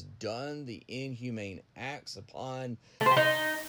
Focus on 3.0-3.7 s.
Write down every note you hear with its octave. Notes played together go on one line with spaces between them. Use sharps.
A3
C5
G4
D#4